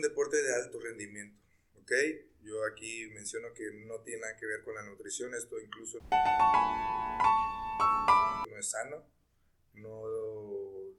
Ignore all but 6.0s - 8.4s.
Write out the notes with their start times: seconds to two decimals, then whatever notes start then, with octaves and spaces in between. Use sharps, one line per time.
6.12 F#5 A5
6.25 F#5 A5
6.40 A5 C#6
6.54 G#5 B5
7.20 B5
7.24 A5 C#6
7.80 C#6 E6
8.08 B5 D6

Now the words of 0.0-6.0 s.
deporte de alto rendimiento, ¿ok? Yo aquí menciono que no tiene nada que ver con la nutrición, esto incluso